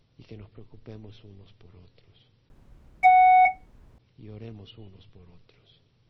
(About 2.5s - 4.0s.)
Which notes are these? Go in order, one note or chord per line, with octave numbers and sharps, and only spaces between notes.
F#5